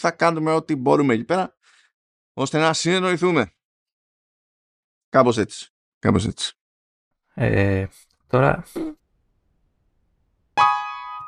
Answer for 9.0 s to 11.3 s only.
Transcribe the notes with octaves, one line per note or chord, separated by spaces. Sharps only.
G#5 B5 C#6 D#6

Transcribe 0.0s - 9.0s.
Θα κάνουμε ό,τι μπορούμε εκεί πέρα ώστε να συνεννοηθούμε. Κάπως έτσι. Κάπως έτσι. Ε, τώρα